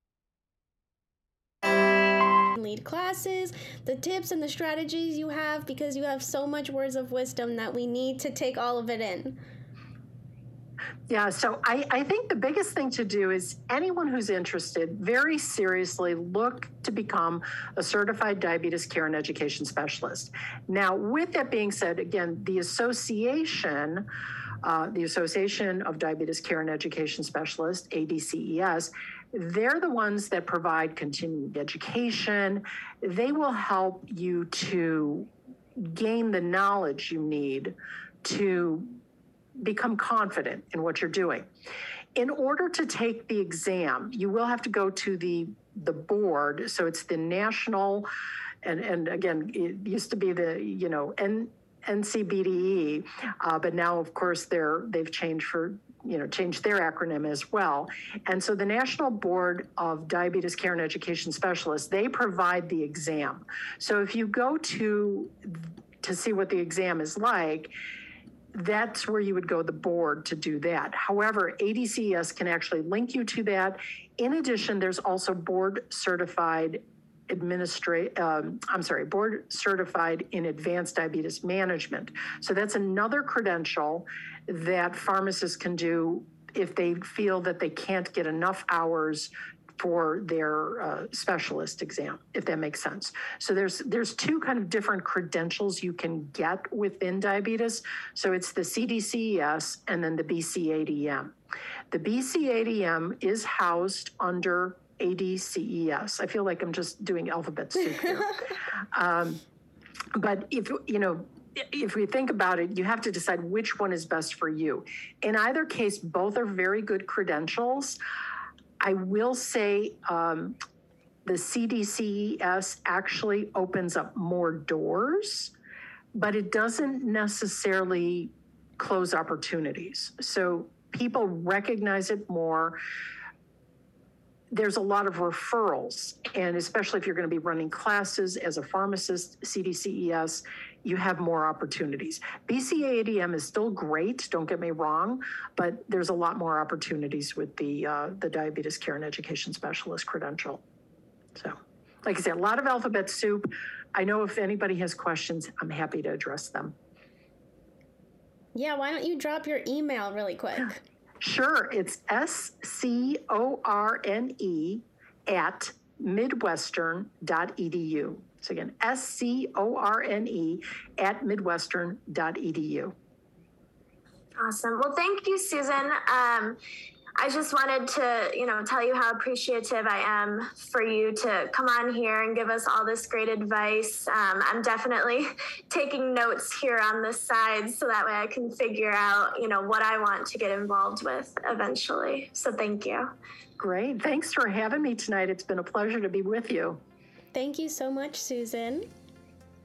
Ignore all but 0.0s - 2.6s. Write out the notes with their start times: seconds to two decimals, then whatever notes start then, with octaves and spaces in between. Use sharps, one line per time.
1.63 G3 C4 E4
2.21 C6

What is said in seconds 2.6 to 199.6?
lead classes, the tips and the strategies you have because you have so much words of wisdom that we need to take all of it in. Yeah, so I, I think the biggest thing to do is anyone who's interested, very seriously look to become a certified diabetes care and education specialist. Now, with that being said, again, the association, uh, the Association of Diabetes Care and Education Specialists, ADCES, they're the ones that provide continuing education. They will help you to gain the knowledge you need to become confident in what you're doing. In order to take the exam, you will have to go to the the board. So it's the national, and and again, it used to be the you know N, NCBDE, uh, but now of course they're they've changed for you know changed their acronym as well. And so the National Board of Diabetes Care and Education Specialists they provide the exam. So if you go to to see what the exam is like that's where you would go the board to do that. However, ADCES can actually link you to that. In addition, there's also board certified administrate um, i'm sorry board certified in advanced diabetes management so that's another credential that pharmacists can do if they feel that they can't get enough hours for their uh, specialist exam, if that makes sense. So there's there's two kind of different credentials you can get within diabetes. So it's the CDCES and then the BCADM. The BCADM is housed under ADCES. I feel like I'm just doing alphabet soup here. um, but if you know if we think about it, you have to decide which one is best for you. In either case, both are very good credentials. I will say um, the CDCES actually opens up more doors, but it doesn't necessarily close opportunities. So people recognize it more there's a lot of referrals. And especially if you're going to be running classes as a pharmacist, CDCES, you have more opportunities. BCADM is still great, don't get me wrong, but there's a lot more opportunities with the, uh, the diabetes care and education specialist credential. So, like I said, a lot of alphabet soup. I know if anybody has questions, I'm happy to address them. Yeah, why don't you drop your email really quick? Sure, it's S C O R N E at midwestern.edu. So again, S C O R N E at midwestern.edu. Awesome. Well, thank you, Susan. Um, I just wanted to, you know, tell you how appreciative I am for you to come on here and give us all this great advice. Um, I'm definitely taking notes here on the side so that way I can figure out, you know, what I want to get involved with eventually. So thank you. Great. Thanks for having me tonight. It's been a pleasure to be with you. Thank you so much, Susan.